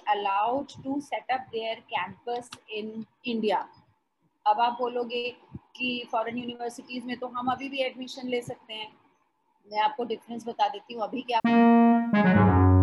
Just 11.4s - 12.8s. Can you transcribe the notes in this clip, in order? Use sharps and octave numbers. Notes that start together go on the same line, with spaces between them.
A#3
G#3
F#3
G#2
F#2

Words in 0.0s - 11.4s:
allowed to set up their campus in India अब आप बोलोगे कि फॉरेन यूनिवर्सिटीज में तो हम अभी भी एडमिशन ले सकते हैं। मैं आपको डिफरेंस बता देती हूँ, अभी क्या